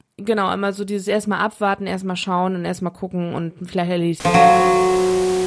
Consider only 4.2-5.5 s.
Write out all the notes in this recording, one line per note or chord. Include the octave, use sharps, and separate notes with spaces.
F3
F#3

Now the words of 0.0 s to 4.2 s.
Genau, immer so dieses erstmal abwarten, erstmal schauen und erstmal gucken und vielleicht erledigt